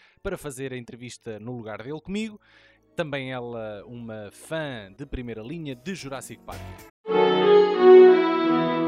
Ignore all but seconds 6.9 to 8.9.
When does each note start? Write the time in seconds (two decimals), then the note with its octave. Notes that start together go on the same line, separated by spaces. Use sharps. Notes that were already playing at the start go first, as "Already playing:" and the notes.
7.09 D#3 F#3 C#4 A4
7.43 G#4
7.76 F#3 B3 F#4
8.10 E4
8.44 E3 B3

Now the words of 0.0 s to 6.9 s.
para fazer a entrevista no lugar dele comigo. Também ela uma fã de primeira linha de Jurassic Park.